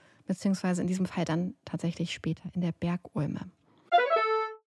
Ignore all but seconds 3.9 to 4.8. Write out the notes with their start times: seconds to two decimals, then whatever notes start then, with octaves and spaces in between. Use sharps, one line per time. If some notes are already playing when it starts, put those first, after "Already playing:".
3.92 F5
3.98 B4
4.04 C#5
4.10 E5
4.16 A4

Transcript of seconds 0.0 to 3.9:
beziehungsweise in diesem Fall dann tatsächlich später in der Bergulme.